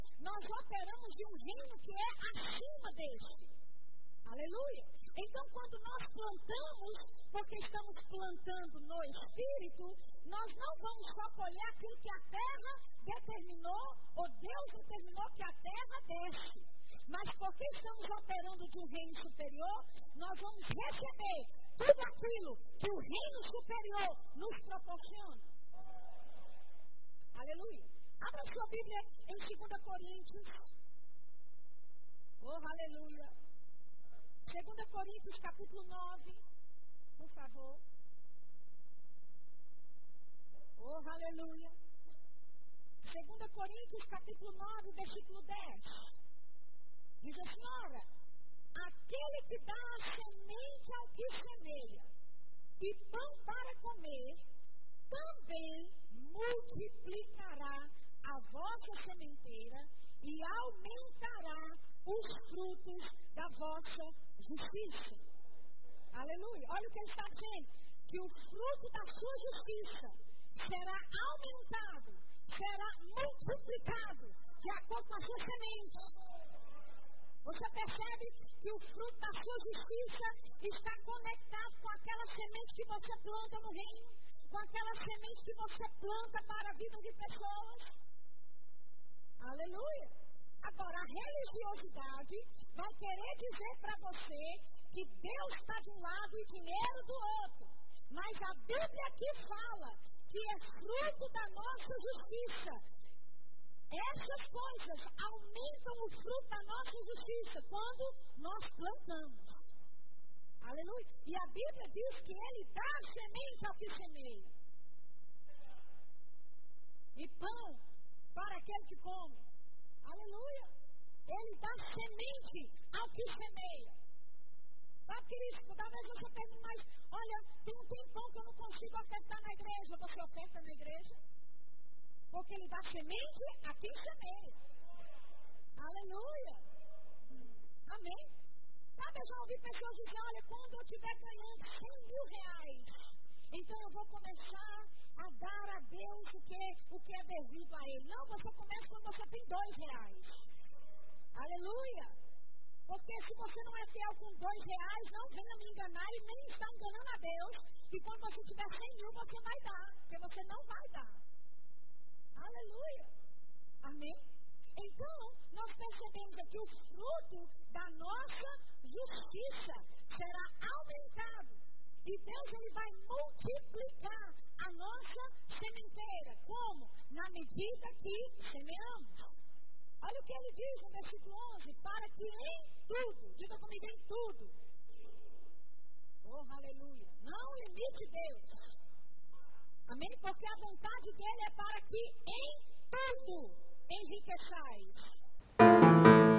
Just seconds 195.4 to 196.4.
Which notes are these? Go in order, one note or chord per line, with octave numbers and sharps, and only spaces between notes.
A2 F4
E3
A2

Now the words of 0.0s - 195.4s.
Nós operamos de um reino que é acima deste. Aleluia. Então, quando nós plantamos, porque estamos plantando no Espírito, nós não vamos só colher aquilo que a terra determinou, ou Deus determinou que a terra desce. Mas porque estamos operando de um reino superior, nós vamos receber tudo aquilo que o reino superior nos proporciona. Aleluia. Abra sua Bíblia em 2 Coríntios. Oh, aleluia. 2 Coríntios, capítulo 9. Por favor. Oh, aleluia. 2 Coríntios, capítulo 9, versículo 10. Diz a senhora: Aquele que dá semente ao que semeia e pão para comer, também multiplicará a vossa sementeira e aumentará os frutos da vossa justiça. Aleluia. Olha o que ele está dizendo. Que o fruto da sua justiça será aumentado, será multiplicado de acordo com a sua semente. Você percebe que o fruto da sua justiça está conectado com aquela semente que você planta no reino? Com aquela semente que você planta para a vida de pessoas. Aleluia. Agora, a religiosidade vai querer dizer para você que Deus está de um lado e dinheiro do outro. Mas a Bíblia aqui fala que é fruto da nossa justiça. Essas coisas aumentam o fruto da nossa justiça quando nós plantamos. Aleluia. E a Bíblia diz que ele dá semente ao que semeia. E pão para aquele que come. Aleluia. Ele dá semente ao que semeia. Sabe, querido, talvez você pergunte, mas olha, tem um tempão que eu não consigo ofertar na igreja. Você oferta na igreja? Porque ele dá semente a quem semeia. Aleluia. Amém. Sabe, eu já ouvi pessoas dizer, olha, quando eu estiver ganhando 100 mil reais, então eu vou começar a dar a Deus o que, o que é devido a Ele. Não, você começa quando você tem dois reais. Aleluia. Porque se você não é fiel com dois reais, não venha me enganar e nem está enganando a Deus. E quando você tiver 100 mil, você vai dar. Porque você não vai dar. Aleluia. Amém? Então, nós percebemos aqui o fruto da nossa justiça será aumentado. E Deus ele vai multiplicar a nossa sementeira. Como? Na medida que semeamos. Olha o que ele diz no versículo 11: para que em tudo, diga comigo, em tudo. Oh, aleluia. Não limite Deus. Amém? Porque a vontade dele é para que em tudo enriqueçais.